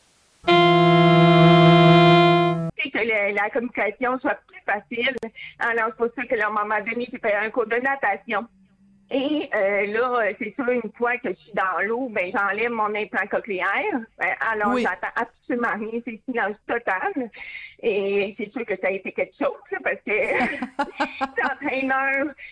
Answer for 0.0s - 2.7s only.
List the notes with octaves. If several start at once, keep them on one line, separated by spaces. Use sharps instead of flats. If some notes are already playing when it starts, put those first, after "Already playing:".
E3 F4